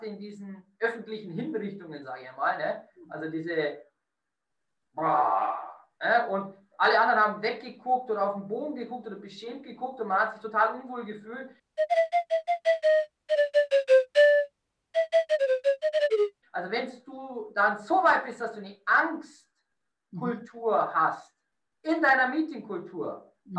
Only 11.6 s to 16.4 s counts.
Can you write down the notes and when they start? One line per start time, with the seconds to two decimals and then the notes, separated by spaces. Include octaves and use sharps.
11.78 D#5
11.90 F5
11.95 E5
12.13 F5
12.30 E5
12.48 F5
12.65 E5
12.83 D#5
13.30 D#5
13.37 D5
13.54 D5
13.71 C#5
13.89 C5
14.16 D5
14.95 E5
15.13 E5
15.30 D#5
15.40 C#5
15.48 C5
15.65 C#5
15.82 D#5
15.93 D#5
16.00 D5
16.11 A4
16.17 G#4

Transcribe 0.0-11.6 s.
in diesen öffentlichen Hinrichtungen, sage ich mal. Ne? Also diese, äh, und alle anderen haben weggeguckt oder auf den Boden geguckt oder beschämt geguckt und man hat sich total unwohl gefühlt.